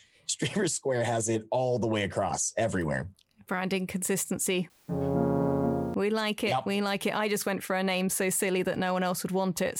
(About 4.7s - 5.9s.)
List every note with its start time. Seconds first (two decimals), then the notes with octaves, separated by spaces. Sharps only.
4.89 F2 C#3
5.13 F3 A#3
5.38 F2
5.62 F3 A#3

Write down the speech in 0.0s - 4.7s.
Streamer Square has it all the way across everywhere. Branding consistency.